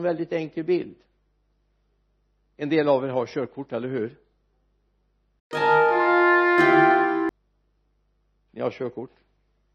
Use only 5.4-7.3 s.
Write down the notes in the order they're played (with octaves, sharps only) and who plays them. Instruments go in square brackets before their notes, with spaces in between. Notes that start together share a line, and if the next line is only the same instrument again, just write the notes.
[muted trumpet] A#4 [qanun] D#5 G#5 A5
[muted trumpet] F4
[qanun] E4 G4 G5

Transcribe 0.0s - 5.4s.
väldigt enkel bild? En del av er har körkort, eller hur?